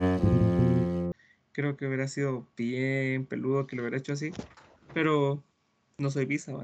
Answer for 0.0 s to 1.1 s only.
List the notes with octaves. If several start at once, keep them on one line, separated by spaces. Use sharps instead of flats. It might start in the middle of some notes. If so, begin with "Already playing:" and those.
Already playing: F#2
F2 G#2
B2
A2
B2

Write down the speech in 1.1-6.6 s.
Creo que hubiera sido bien peludo que lo hubiera hecho así. Pero no soy visa, ¿va?